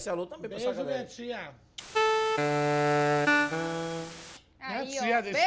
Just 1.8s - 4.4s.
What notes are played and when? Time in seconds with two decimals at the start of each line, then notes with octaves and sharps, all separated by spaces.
1.96 A4
2.38 D3
3.27 D4
3.52 E3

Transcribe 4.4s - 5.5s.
Aí, minha ó. tia, gente, Beijo,